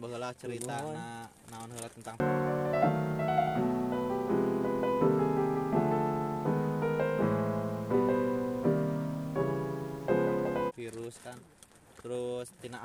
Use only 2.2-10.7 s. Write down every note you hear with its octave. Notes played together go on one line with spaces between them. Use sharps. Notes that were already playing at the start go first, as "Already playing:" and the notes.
Already playing: D3 F#3 A#3 C5
C#5
D5
D5
E5
D#3 F#3 A3 F5
E5
F#5
F5
F#5
B2 F#3 A3
B4
G4
C3 F3 G#3 B3
B4
B4
C3 D#3 G3 A#3 A4
G#4
G4
G4
D3 F3 A3 G#4
A4
D#3 G#3 B3
A#4
C5
A2 E3 G#3
B2 G3 B3 B4
C5
C3 D#3 G3 A#3 D5
C#3 E3 G3 C#5
C#3 F3 G#3 B3 C5
B4
C5
B4